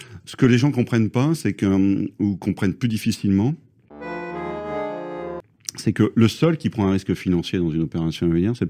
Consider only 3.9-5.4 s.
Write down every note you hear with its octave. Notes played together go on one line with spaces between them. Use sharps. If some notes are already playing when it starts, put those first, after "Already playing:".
Already playing: D2
F3 B4
D#2
G#4
G#3
D3
F3
D#2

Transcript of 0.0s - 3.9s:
Ce que les gens comprennent pas, c'est que, ou comprennent plus difficilement,